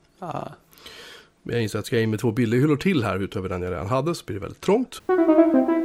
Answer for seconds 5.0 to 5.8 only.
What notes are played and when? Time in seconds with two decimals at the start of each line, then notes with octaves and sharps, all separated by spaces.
5.09 F#4
5.18 E4
5.28 D#4
5.38 E4
5.54 C4
5.68 E4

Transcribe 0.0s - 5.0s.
Ah. Men jag inser att ska jag in med två billighyllor till här utöver den jag redan hade så blir det väldigt trångt.